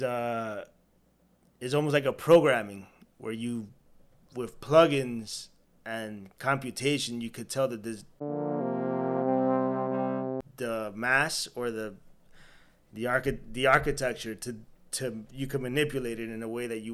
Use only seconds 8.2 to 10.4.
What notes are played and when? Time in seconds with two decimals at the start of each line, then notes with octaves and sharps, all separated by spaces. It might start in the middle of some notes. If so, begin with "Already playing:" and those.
Already playing: D3
8.29 F3 A#3
8.61 C3
9.25 G3 C4
9.89 G3 C4